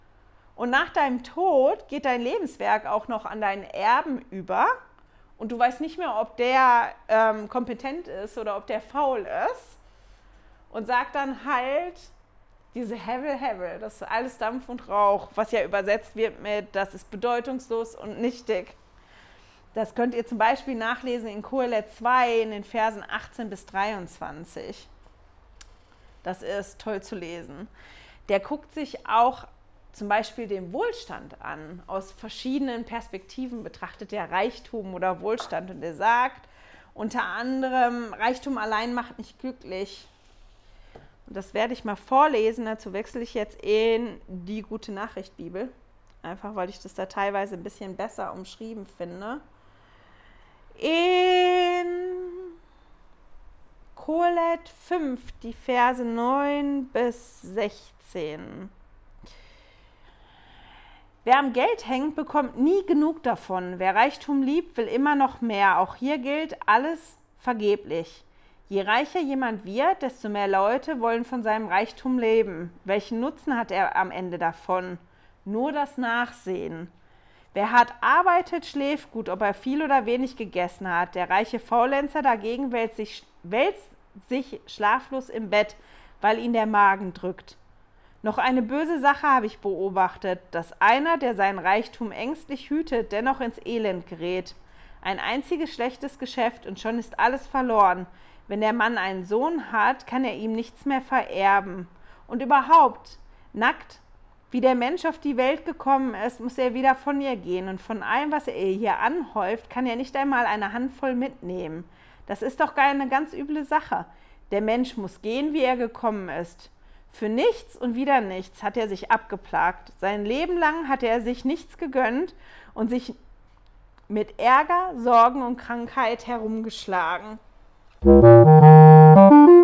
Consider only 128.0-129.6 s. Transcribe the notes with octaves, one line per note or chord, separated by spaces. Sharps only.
C#2
A#2
D#3
D#3
G3
D4
F4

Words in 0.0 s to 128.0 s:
Und nach deinem Tod geht dein Lebenswerk auch noch an deinen Erben über. Und du weißt nicht mehr, ob der ähm, kompetent ist oder ob der faul ist. Und sagt dann halt, diese Hevel Hevel, das ist alles Dampf und Rauch, was ja übersetzt wird mit, das ist bedeutungslos und nichtig. Das könnt ihr zum Beispiel nachlesen in Kohelet 2 in den Versen 18 bis 23. Das ist toll zu lesen. Der guckt sich auch zum Beispiel den Wohlstand an. Aus verschiedenen Perspektiven betrachtet er Reichtum oder Wohlstand und er sagt unter anderem, Reichtum allein macht nicht glücklich. Das werde ich mal vorlesen. Dazu wechsle ich jetzt in die Gute Nachricht Bibel. Einfach weil ich das da teilweise ein bisschen besser umschrieben finde. In Kohelet 5, die Verse 9 bis 16. Wer am Geld hängt, bekommt nie genug davon. Wer Reichtum liebt, will immer noch mehr. Auch hier gilt alles vergeblich. Je reicher jemand wird, desto mehr Leute wollen von seinem Reichtum leben. Welchen Nutzen hat er am Ende davon? Nur das Nachsehen. Wer hart arbeitet, schläft gut, ob er viel oder wenig gegessen hat. Der reiche Faulenzer dagegen wälzt sich, wälzt sich schlaflos im Bett, weil ihn der Magen drückt. Noch eine böse Sache habe ich beobachtet, dass einer, der sein Reichtum ängstlich hütet, dennoch ins Elend gerät. Ein einziges schlechtes Geschäft und schon ist alles verloren. Wenn der Mann einen Sohn hat, kann er ihm nichts mehr vererben. Und überhaupt, nackt Wie der Mensch auf die Welt gekommen ist, muss er wieder von ihr gehen. Und von allem, was er hier anhäuft, kann er nicht einmal eine Handvoll mitnehmen. Das ist doch gar eine ganz üble Sache. Der Mensch muss gehen, wie er gekommen ist. Für nichts und wieder nichts hat er sich abgeplagt. Sein Leben lang hat er sich nichts gegönnt und sich mit Ärger, Sorgen und Krankheit herumgeschlagen.